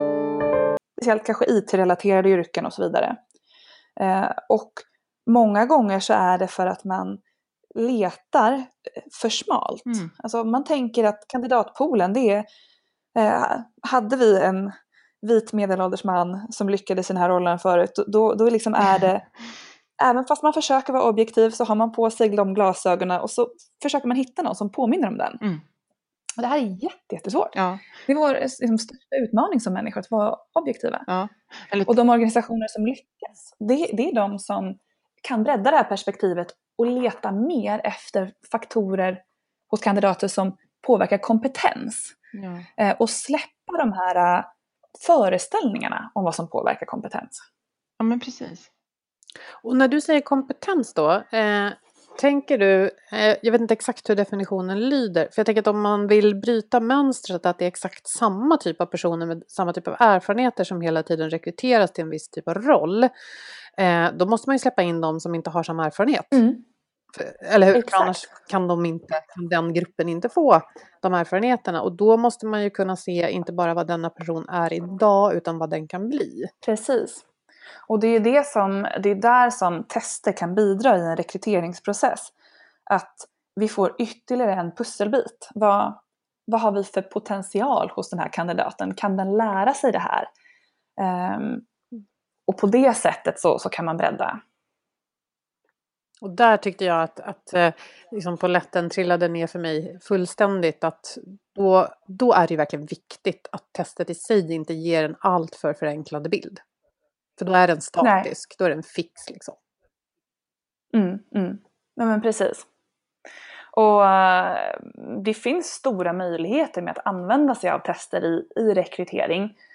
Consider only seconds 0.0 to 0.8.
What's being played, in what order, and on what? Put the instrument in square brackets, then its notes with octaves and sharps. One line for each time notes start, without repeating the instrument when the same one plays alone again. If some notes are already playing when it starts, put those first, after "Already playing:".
Already playing: [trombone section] D3 G#3 D4 [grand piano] D5
[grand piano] D5
C5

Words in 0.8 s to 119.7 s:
speciellt kanske IT-relaterade yrken och så vidare. Eh, och många gånger så är det för att man letar eh, för smalt. Mm. Alltså man tänker att kandidatpoolen det är, eh, hade vi en vit medelålders man som lyckades i den här rollen förut, då, då liksom är det Även fast man försöker vara objektiv så har man på sig de glasögonen och så försöker man hitta någon som påminner om den. Mm. Och det här är jättesvårt. Ja. Det är vår liksom, största utmaning som människor, att vara objektiva. Ja. Eller... Och de organisationer som lyckas, det, det är de som kan bredda det här perspektivet och leta mer efter faktorer hos kandidater som påverkar kompetens. Ja. Eh, och släppa de här uh, föreställningarna om vad som påverkar kompetens. Ja men precis. Och när du säger kompetens då, eh, tänker du, eh, jag vet inte exakt hur definitionen lyder, för jag tänker att om man vill bryta mönstret att det är exakt samma typ av personer med samma typ av erfarenheter som hela tiden rekryteras till en viss typ av roll, eh, då måste man ju släppa in de som inte har samma erfarenhet. Mm. Eller hur? Exakt. Annars kan, de inte, kan den gruppen inte få de erfarenheterna. Och då måste man ju kunna se inte bara vad denna person är idag utan vad den kan bli. Precis. Och det är, det, som, det är där som tester kan bidra i en rekryteringsprocess. Att vi får ytterligare en pusselbit. Vad, vad har vi för potential hos den här kandidaten? Kan den lära sig det här? Um, och på det sättet så, så kan man bredda. Och där tyckte jag att, att eh, liksom poletten trillade ner för mig fullständigt. Att då, då är det verkligen viktigt att testet i sig inte ger en alltför förenklad bild. För då är den statisk, Nej. då är den fix liksom. Mm, mm. Ja men precis. Och uh, det finns stora möjligheter med att använda sig av tester i, i rekrytering.